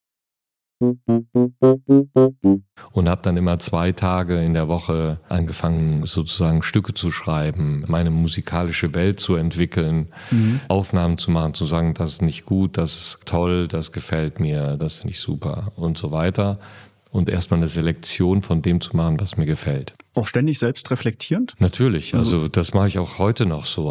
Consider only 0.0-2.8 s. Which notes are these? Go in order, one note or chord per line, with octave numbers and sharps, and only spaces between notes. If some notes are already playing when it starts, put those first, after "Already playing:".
B2
A#2
B2
C3
C#3
C3
G2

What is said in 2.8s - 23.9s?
und habe dann immer zwei Tage in der Woche angefangen, sozusagen Stücke zu schreiben, meine musikalische Welt zu entwickeln, mhm. Aufnahmen zu machen, zu sagen, das ist nicht gut, das ist toll, das gefällt mir, das finde ich super und so weiter und erstmal eine Selektion von dem zu machen, was mir gefällt. Auch ständig selbst reflektierend? Natürlich, also, also das mache ich auch heute noch so.